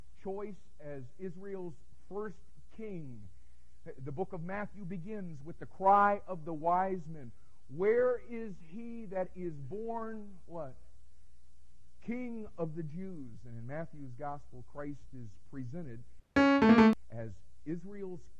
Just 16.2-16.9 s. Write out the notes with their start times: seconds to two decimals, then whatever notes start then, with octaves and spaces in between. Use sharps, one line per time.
16.36 C#4
16.62 A3
16.69 A#3
16.78 A3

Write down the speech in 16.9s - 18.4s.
as Israel's